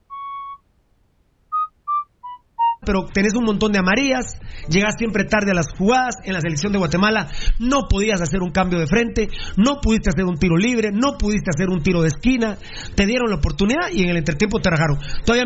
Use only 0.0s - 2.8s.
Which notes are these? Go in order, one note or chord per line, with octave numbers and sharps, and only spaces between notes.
C#6
D#6
D6
B5
A#5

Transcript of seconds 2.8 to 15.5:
pero tenés un montón de amarillas, llegas siempre tarde a las jugadas. En la selección de Guatemala no podías hacer un cambio de frente, no pudiste hacer un tiro libre, no pudiste hacer un tiro de esquina. Te dieron la oportunidad y en el entretiempo te rajaron. Todavía